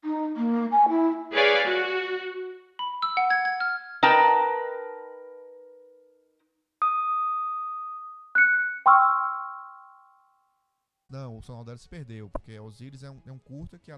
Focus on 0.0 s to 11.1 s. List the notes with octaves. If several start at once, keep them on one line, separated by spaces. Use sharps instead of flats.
D#4
A#3
G#5
E4
G#4 B4 C#5 D5 F5 G#5
F#4
B5
E6
F#5
G#6
G#6
F6
D#4 A#4 B4 G5 A5
D#6
F#6 C#7
G5 C6 C#6 E6 F6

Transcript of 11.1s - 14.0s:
Não, o sinal dela se perdeu, porque Osiris é um, é um curta que a